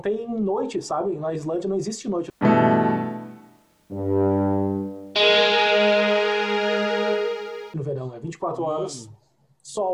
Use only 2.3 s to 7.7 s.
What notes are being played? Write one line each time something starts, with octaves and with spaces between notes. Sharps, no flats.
G2 B2 E3 A3
G2
G#3 G#4 A#4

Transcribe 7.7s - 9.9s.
no verão, é 24 hum. horas sol,